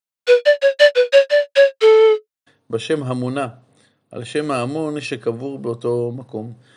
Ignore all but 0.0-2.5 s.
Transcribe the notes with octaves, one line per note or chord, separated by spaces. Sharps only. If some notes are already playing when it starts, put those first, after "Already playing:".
B4
D5
C#5
D5
B4
C#5
D5
C#5
A4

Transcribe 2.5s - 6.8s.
בשם המונה, על שם ההמון שקבור באותו מקום.